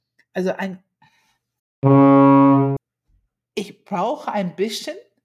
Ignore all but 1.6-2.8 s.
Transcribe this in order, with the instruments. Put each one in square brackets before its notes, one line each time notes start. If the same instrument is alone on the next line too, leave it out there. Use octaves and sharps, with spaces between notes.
[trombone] C#3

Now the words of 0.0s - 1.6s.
Also ein,